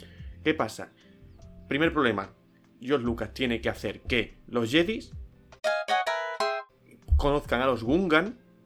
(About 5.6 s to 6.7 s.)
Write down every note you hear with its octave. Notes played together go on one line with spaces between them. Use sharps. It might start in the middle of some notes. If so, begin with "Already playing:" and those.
D#5 F5 G#5
C#5 D#5 F#5 G#5
A#4 B4 E5 G#5
G#4 E5 G5 C6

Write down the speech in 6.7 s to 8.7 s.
conozcan a los Gungan